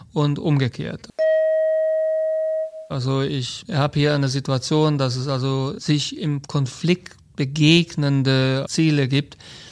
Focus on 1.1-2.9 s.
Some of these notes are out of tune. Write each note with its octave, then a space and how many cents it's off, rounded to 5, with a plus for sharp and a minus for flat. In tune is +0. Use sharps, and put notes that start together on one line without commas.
D#5 +30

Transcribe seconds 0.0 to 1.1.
und umgekehrt.